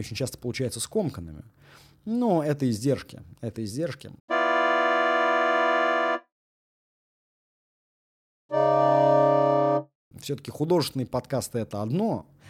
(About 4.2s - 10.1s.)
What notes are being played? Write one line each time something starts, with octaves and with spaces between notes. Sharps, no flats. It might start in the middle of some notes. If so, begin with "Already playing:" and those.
B3 E4 F4 D5
C#3 D#4 D5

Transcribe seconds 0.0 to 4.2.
очень часто получаются скомканными. Но это издержки, это издержки.